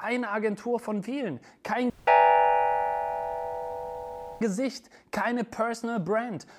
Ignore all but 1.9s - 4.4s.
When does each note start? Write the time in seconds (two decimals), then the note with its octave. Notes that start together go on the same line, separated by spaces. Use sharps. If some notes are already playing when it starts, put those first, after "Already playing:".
2.07 B4 D5 E5 G5 G#5 A#5